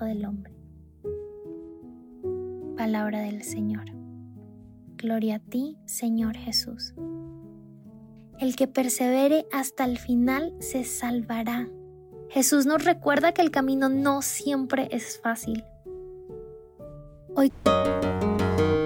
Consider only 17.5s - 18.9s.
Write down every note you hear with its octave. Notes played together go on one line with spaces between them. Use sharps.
F#2 C#5 D#5
F#2
F#2
G#3
F#2
D#3